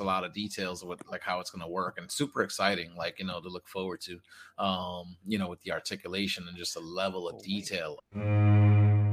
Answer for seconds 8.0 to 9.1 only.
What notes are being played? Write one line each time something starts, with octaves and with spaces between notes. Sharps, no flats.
G#2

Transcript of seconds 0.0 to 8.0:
a lot of details with like how it's gonna work and super exciting, like you know, to look forward to. Um, you know, with the articulation and just the level of detail